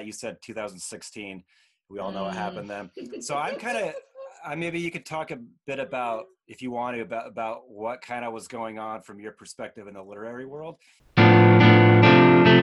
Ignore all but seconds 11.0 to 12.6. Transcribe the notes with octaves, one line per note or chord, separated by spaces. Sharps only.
A2 F3 B3 D4
A2 F3 B3 D4
C3 F3 A3 D4
C3 F3 A3